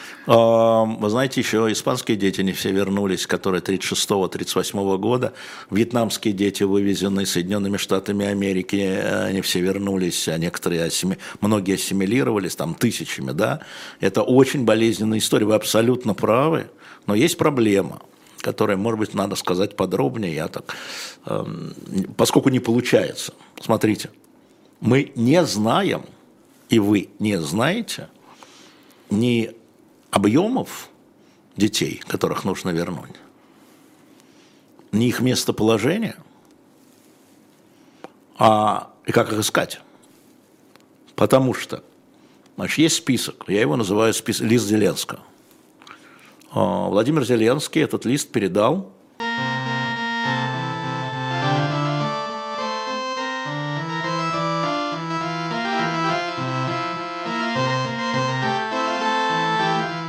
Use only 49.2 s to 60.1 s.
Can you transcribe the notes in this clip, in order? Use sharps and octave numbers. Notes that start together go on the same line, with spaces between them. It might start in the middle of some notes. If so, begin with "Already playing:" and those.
Already playing: A#3 A#4
C3
A#3
A#3
C3 A4
E3
C3
C3
F4
D3 G4
F4
D3 E4
F4
A3 D5
A3
A3 C5
C4
C4 A#4
D3
E3
A#4
E3 C5
E5
E3 D5
D4 F4
E3
E4
E3 F4
A#3 F4
G4
E4
E3 F4
E4
G4
F3 F4
E4
C3
E4
F3 E4
F3
A#3 E4
F4
C3 C5
A#4
C5
A#3
C5
C3 C5
A#4
A3 G4
C4 E4
F4
A3 A4
E3
E3 G4
F4
E3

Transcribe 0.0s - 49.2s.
А, вы знаете, еще испанские дети не все вернулись, которые 36-38 года. Вьетнамские дети, вывезенные Соединенными Штатами Америки, они все вернулись, а некоторые, ассими... многие ассимилировались, там тысячами, да. Это очень болезненная история, вы абсолютно правы, но есть проблема которая, может быть, надо сказать подробнее, я так, эм, поскольку не получается. Смотрите, мы не знаем, и вы не знаете, ни объемов детей, которых нужно вернуть, ни их местоположения, а и как их искать. Потому что значит, есть список, я его называю список, лист Зеленского. А, Владимир Зеленский этот лист передал